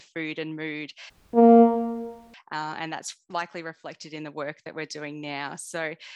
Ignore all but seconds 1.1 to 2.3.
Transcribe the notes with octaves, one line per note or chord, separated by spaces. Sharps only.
A#3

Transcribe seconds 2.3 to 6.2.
Uh, and that's likely reflected in the work that we're doing now. So,